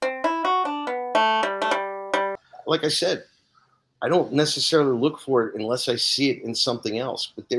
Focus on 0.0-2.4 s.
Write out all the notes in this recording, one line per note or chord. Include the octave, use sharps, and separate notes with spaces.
C4
E4
F#4
D4
B3
A3
G3
A3
G3
G3